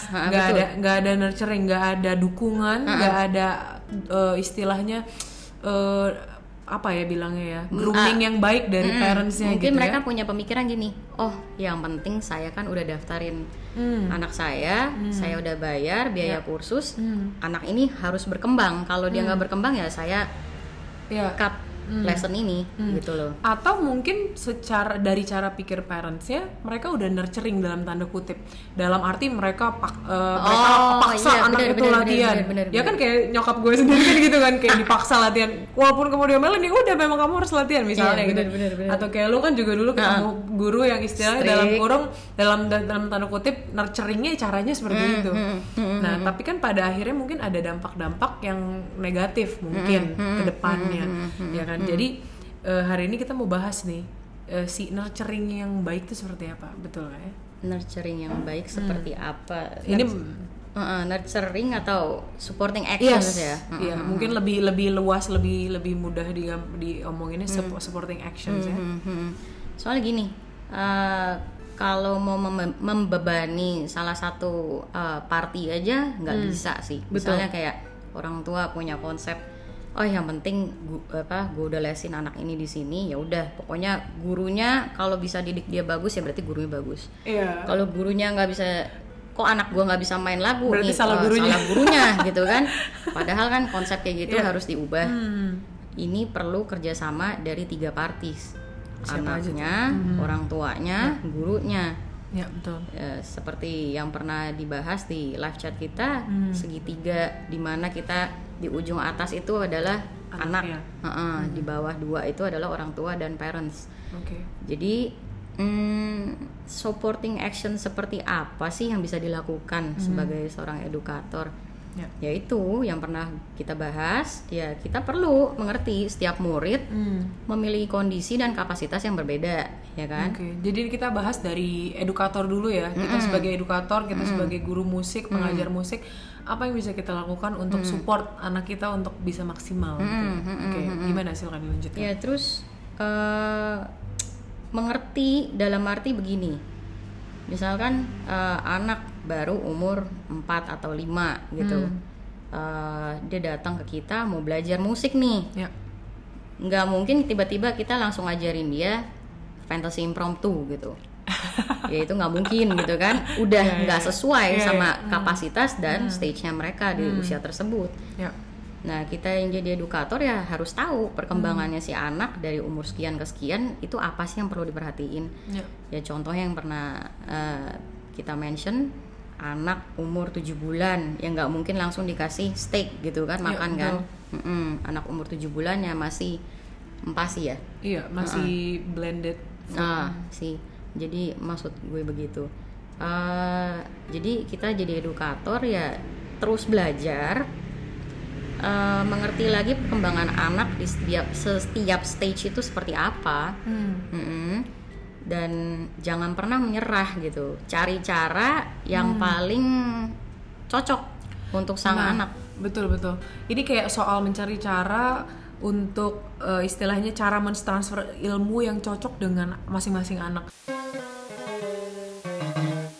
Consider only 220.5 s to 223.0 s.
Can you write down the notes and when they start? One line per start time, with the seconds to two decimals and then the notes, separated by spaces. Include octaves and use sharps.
220.68 C4
220.93 C4
220.99 B3
221.30 G#3
221.38 B3
221.47 G#3
221.61 G3
222.25 F3
222.40 D3
222.56 D3
222.71 D#3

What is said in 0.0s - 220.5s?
Ha, nggak betul. ada nggak ada nurturing nggak ada dukungan nggak ada eh, istilahnya eh, apa ya bilangnya ya grooming yang baik dari parentsnya Mm, mungkin gitu mereka ya punya pemikiran gini oh yang penting saya kan udah daftarin Hmm. anak saya saya udah bayar biaya kursus Hmm. anak ini harus berkembang kalau dia nggak berkembang ya saya ya cut lesson ini gitu loh. Atau mungkin secara dari cara pikir parentsnya mereka udah nurturing dalam tanda kutip. Dalam arti mereka pak, eh, mereka Oh, paksa iya, anak bener, itu bener, latihan. bener, bener, ya kan kayak nyokap gue sendiri kan gitu kan kayak dipaksa latihan. Walaupun kemudian ya udah memang kamu harus latihan misalnya Iya, gitu. bener, bener, bener. atau kayak lu kan juga dulu ketemu guru yang istilahnya Strict. dalam kurung dalam dalam tanda kutip nurturingnya caranya seperti Hmm, itu. nah tapi kan pada akhirnya mungkin ada dampak-dampak yang negatif mungkin Hmm, ke depannya. ya kan jadi eh, hari ini kita mau bahas nih eh, si nurturing yang baik itu seperti apa? Betul ya? Nurturing yang baik seperti apa? Ini Uh-uh, nurturing atau supporting actions yes. ya? Iya mungkin lebih lebih luas lebih lebih mudah di diomonginnya sup- supporting actions ya. Hmm, hmm. soalnya gini uh, kalau mau mem- membebani salah satu uh, party aja nggak bisa sih. Betul. misalnya kayak orang tua punya konsep oh yang penting gu- apa gue udah lesin anak ini di sini ya udah pokoknya gurunya kalau bisa didik dia bagus ya berarti gurunya bagus Iya. kalau gurunya nggak bisa kok anak gua nggak bisa main lagu Berarti nih, salah eh, gurunya. salah gurunya gitu kan padahal kan konsep kayak gitu Iya. harus diubah Hmm. ini perlu kerjasama dari tiga Siapa tuh? anaknya orang tuanya gurunya Ya betul. Eh, seperti yang pernah dibahas di live chat kita Hmm. segitiga di mana kita di ujung atas itu adalah Anaknya. anak Heeh, di bawah dua itu adalah orang tua dan parents Oke. jadi hmm, supporting action seperti apa sih yang bisa dilakukan sebagai seorang edukator Ya. yaitu yang pernah kita bahas ya kita perlu mengerti setiap murid Hmm. memiliki kondisi dan kapasitas yang berbeda ya kan Oke, jadi kita bahas dari edukator dulu ya. Kita sebagai edukator, kita sebagai guru musik, pengajar musik, apa yang bisa kita lakukan untuk support anak kita untuk bisa maksimal? gitu. Oke, gimana silakan dilanjutkan. Ya terus eh, mengerti dalam arti begini, misalkan eh, anak baru umur 4 atau 5 gitu, Eh, dia datang ke kita mau belajar musik nih, Ya. nggak mungkin tiba-tiba kita langsung ajarin dia fantasy impromptu gitu. ya itu nggak mungkin gitu kan, udah Ya, ya, nggak sesuai Ya, ya. sama kapasitas dan stage-nya mereka di usia tersebut. Ya. Nah, kita yang jadi edukator ya harus tahu perkembangannya si anak dari umur sekian ke sekian itu apa sih yang perlu diperhatiin. Ya. Ya contohnya yang pernah eh, kita mention anak umur 7 bulan yang nggak mungkin langsung dikasih steak gitu kan Iya, makan kan. Mm-mm, anak umur 7 bulan ya masih empasi ya. Iya, masih blended. Nah, sih. Jadi maksud gue begitu. Eh, jadi kita jadi edukator ya terus belajar eh, mengerti lagi perkembangan anak di setiap setiap stage itu seperti apa. Hmm. Dan jangan pernah menyerah gitu. Cari cara yang paling cocok untuk sang Nah, anak. Betul betul. Ini kayak soal mencari cara untuk eh, istilahnya cara mentransfer ilmu yang cocok dengan masing-masing anak.